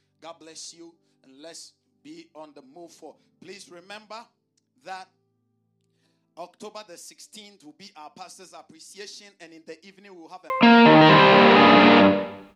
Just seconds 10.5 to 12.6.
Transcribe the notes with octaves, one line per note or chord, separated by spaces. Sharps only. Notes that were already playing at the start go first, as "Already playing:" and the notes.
Already playing: C5
A#3
D#3
A#4
G3 C5
A#3
A#4
G2 G#4
A#3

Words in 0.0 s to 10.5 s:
God bless you. And let's be on the move for. Please remember that October the 16th will be our pastor's appreciation, and in the evening we'll have a